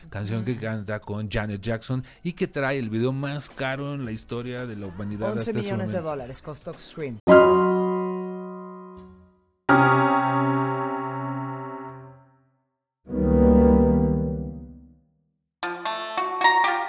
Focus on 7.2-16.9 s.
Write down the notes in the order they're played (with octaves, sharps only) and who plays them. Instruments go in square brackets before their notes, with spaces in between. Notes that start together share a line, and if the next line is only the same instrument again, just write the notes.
[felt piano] F#3 D#5 B5 C6 F6
[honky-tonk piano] C3 C#4 G4 D#6 F6
[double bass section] C#2 D#3 F#3 G3 A#3 B3
[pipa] F3
A3
F#4
F#4 A#5
F4 G4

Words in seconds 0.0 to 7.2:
canción que canta con Janet Jackson y que trae el video más caro en la historia de la humanidad. 11 hasta ese millones de dólares costó Scream.